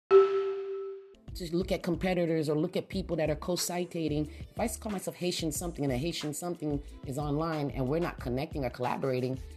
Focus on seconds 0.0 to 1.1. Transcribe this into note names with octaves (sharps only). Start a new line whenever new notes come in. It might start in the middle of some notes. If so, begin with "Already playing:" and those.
G4